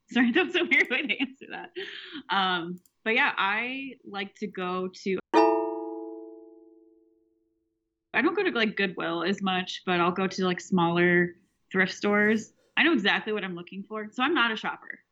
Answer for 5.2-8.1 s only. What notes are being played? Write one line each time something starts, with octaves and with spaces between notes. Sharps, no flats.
E4 F4 A4 E5 G#5 B5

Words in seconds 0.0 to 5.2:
Sorry, that was a weird way to answer that. Um, but yeah, I like to go to.